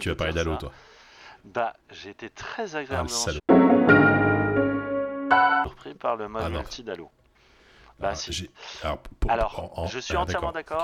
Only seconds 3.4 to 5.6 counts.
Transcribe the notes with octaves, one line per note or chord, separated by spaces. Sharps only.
F#3 G#3 A3 C4 C#4 E4
B3 C#4
G#1 D3 G#3 F6 A#6 D7
C#4
F#5 A5 B5 E6 F#6